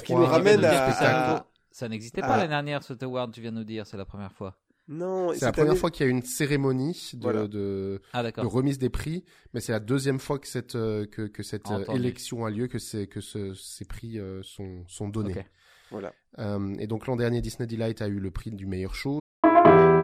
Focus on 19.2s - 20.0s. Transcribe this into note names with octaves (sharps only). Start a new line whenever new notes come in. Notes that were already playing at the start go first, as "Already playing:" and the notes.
E4
F4
E2 E4 G4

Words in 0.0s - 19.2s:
ce qui nous ramène à- Ça n'existait pas l'année dernière, cet award, tu viens de nous dire, c'est la première fois. Non, C'est la première année- fois qu'il y a une cérémonie de, Voilà. de, Ah, de remise des prix, mais c'est la deuxième fois que cette euh, que, que cette euh, Entendu. élection a lieu, que c'est que ce- ces prix euh, sont sont donnés. Ok. Voilà. Euh, et donc l'an dernier, Disney Delight a eu le prix du meilleur show.